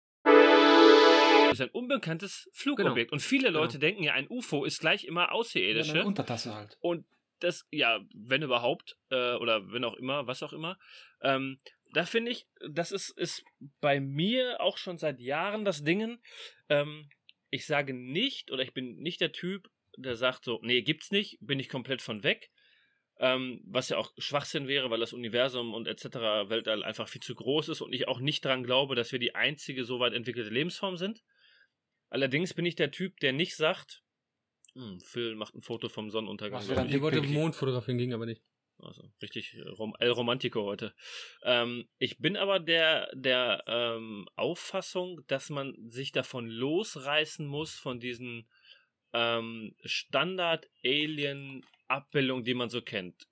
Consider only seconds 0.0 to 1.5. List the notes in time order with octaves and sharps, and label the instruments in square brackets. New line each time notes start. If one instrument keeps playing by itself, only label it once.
[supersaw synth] D4 E4 G#4 A4 B4